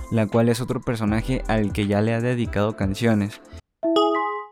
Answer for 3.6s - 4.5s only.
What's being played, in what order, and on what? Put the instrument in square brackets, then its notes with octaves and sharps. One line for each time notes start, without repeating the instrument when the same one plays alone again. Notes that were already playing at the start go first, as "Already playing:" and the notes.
[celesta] E4 E5
[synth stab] G#4
[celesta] C6 B6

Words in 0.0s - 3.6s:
la cual es otro personaje al que ya le ha dedicado canciones.